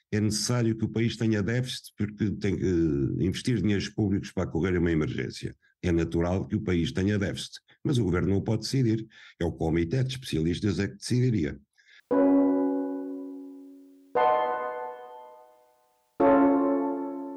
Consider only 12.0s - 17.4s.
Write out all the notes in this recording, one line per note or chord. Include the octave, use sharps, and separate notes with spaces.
C#4 F#4 B4
B4 D#5 F#5 A5 C6
C#4 F4 A4 C#5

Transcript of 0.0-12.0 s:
é necessário que o país tenha déficit porque tem que investir dinheiros públicos para correr uma emergência. É natural que o país tenha déficit, mas o governo não pode decidir, é o comitê de especialistas é que decidiria.